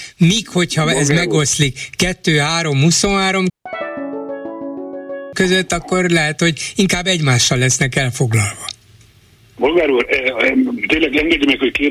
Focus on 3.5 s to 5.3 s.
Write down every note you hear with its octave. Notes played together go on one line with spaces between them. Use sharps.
F#5
E5
E4 D5
C#4
A4
C#5
E4
C#4
F#4
C#5
C#5